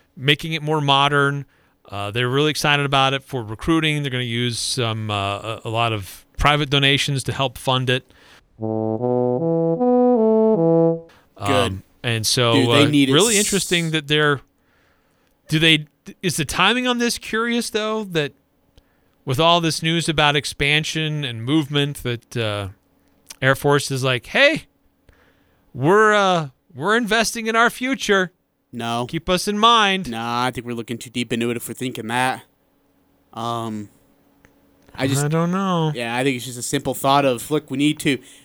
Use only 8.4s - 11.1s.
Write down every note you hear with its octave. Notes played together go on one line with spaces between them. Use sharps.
A2
B2
E3
B3
A3
E3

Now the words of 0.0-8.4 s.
making it more modern. Uh, they're really excited about it for recruiting. They're going to use some uh, a, lot of private donations to help fund it.